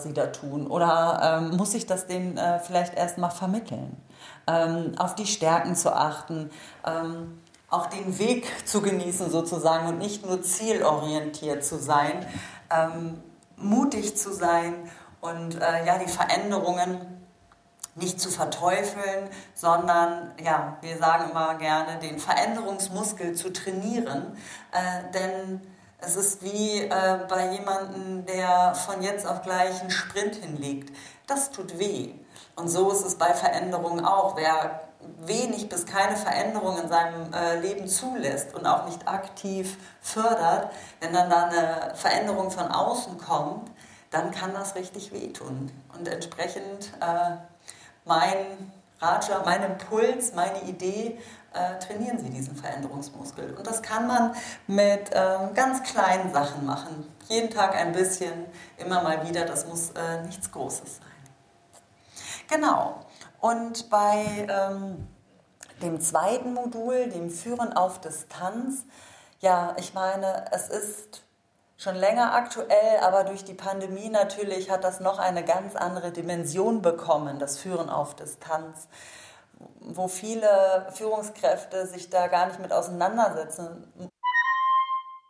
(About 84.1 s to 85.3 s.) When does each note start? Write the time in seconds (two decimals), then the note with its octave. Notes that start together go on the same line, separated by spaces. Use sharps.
84.24 B5
84.34 A#6
84.43 C6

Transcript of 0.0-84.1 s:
sie da tun? Oder ähm, muss ich das denen äh, vielleicht erst mal vermitteln? ähm, auf die Stärken zu achten, ähm, auch den Weg zu genießen sozusagen und nicht nur zielorientiert zu sein, ähm, mutig zu sein und äh, ja, die Veränderungen nicht zu verteufeln, sondern ja, wir sagen immer gerne, den Veränderungsmuskel zu trainieren, äh, denn es ist wie äh, bei jemandem, der von jetzt auf gleich einen Sprint hinlegt. Das tut weh. Und so ist es bei Veränderungen auch. Wer wenig bis keine Veränderung in seinem äh, Leben zulässt und auch nicht aktiv fördert, wenn dann da eine Veränderung von außen kommt, dann kann das richtig wehtun. Und entsprechend äh, mein Ratschlag, mein Impuls, meine Idee, äh, trainieren Sie diesen Veränderungsmuskel. Und das kann man mit ähm, ganz kleinen Sachen machen. Jeden Tag ein bisschen, immer mal wieder. Das muss äh, nichts Großes sein. Genau. Und bei ähm, dem zweiten Modul, dem Führen auf Distanz, ja, ich meine, es ist schon länger aktuell, aber durch die Pandemie natürlich hat das noch eine ganz andere Dimension bekommen, das Führen auf Distanz, wo viele Führungskräfte sich da gar nicht mit auseinandersetzen